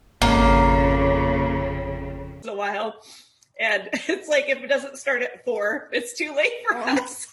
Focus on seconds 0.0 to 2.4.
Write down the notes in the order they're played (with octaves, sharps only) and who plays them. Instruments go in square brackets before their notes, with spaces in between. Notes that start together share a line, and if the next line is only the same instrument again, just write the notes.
[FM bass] G#1 [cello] F2 C#3 [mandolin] A#3 [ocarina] C#5